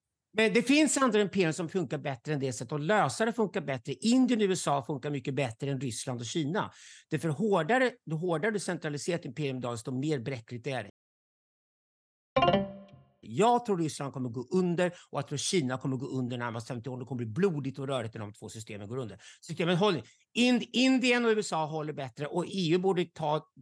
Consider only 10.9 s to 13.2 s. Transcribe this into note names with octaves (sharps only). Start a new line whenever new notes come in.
C4
F4
F3
G3